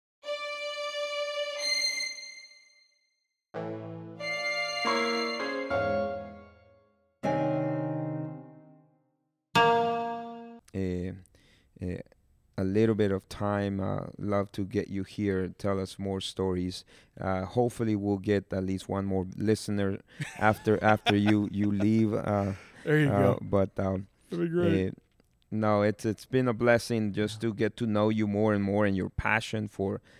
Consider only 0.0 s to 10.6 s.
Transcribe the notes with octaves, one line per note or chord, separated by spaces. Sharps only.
D5
C7
A2 E3
D5 F5 C7
A#3 E4 C#5
C#4 G#4 C5
E2 G#2 C#5 F5
C3 D#3 C4 D4 C#5 G#5
A#3